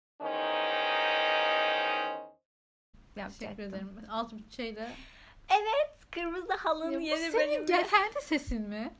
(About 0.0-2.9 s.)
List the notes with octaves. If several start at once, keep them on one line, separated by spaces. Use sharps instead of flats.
E2 D#3 C#4 D#4 C5 D#5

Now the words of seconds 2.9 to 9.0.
Yapacaktım. Teşekkür ederim. Alt bütçeyle. Evet. Kırmızı halının Ya yeni senin bölümü. kendi sesin mi?